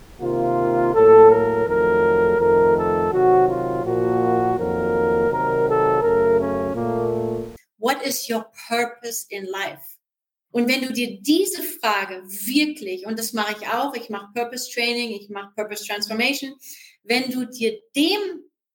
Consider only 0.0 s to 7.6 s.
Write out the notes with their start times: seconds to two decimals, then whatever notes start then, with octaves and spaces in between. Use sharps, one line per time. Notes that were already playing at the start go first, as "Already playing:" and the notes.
0.20 C3 D#3 A#3 F4
0.93 A2 F#3 A#3 A4
1.30 A#4
1.66 F2 D#3 F#3 A3 A#4
2.38 F2 D#3 A3 A#4
2.75 A4
3.11 C3 D#3 F#3 F#4
3.47 F4
3.84 A#2 F3 A#3 F#4
4.57 F2 D#3 F#3 A#3 A#4
5.29 C3 D#3 F#3 A#4
5.66 A4
6.01 F#2 C#3 A3 A#4
6.38 C#4
6.74 A#2 A3 A#3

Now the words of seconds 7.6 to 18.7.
What is your purpose in life? Und wenn du dir diese Frage wirklich, und das mache ich auch, ich mache Purpose Training, ich mache Purpose Transformation, wenn du dir dem